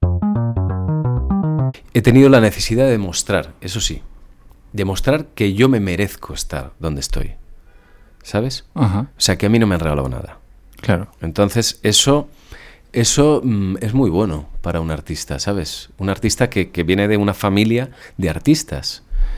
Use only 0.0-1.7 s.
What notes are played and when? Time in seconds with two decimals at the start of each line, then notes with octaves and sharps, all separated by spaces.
0.03 F2
0.22 G#3
0.35 A#2
0.56 F#2
0.69 F#2
0.88 D#3
1.05 B2
1.17 C2
1.30 G3
1.43 D#3
1.59 C3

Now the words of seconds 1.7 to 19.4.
He tenido la necesidad de demostrar, eso sí, demostrar que yo me merezco estar donde estoy. ¿Sabes? Ajá, O sea, que a mí no me han regalado nada. Claro. Entonces, eso, eso mm, es muy bueno para un artista, ¿sabes? Un artista que, que viene de una familia de artistas.